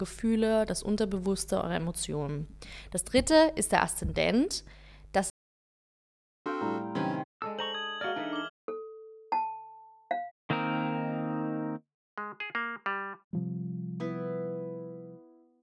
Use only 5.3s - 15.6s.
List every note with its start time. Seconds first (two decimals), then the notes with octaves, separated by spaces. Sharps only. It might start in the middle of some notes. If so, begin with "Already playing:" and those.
6.46 C4 D4 F#4 A4 F5 G5
6.61 A2 G3 A#5
6.95 C3 D#3 F#3 C#4 B4 G#5 G#6
7.42 G#3 D4 A4 E6
7.59 C5 A#5 C#6 F#7
7.74 D#6 G#6
8.01 G#3 A#3 F#4 D5 D#5 F6
8.16 E3 D4 D#4 A4 B4 D5
8.33 D6 G7
8.68 A4
9.32 A5
10.11 F5
10.50 D#3 A#3 C4 D#4 A#4
12.18 G#3
12.40 G#4
12.55 A#3
12.86 G3
13.33 C3 F3 G3
14.00 B3 E4 B4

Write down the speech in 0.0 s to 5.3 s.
Gefühle, das Unterbewusste, eure Emotionen. Das dritte ist der Aszendent. Das